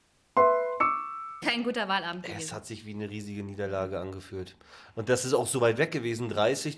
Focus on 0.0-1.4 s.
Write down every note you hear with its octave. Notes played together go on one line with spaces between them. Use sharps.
B4 E5 C6
C#6 D6 E6 C#7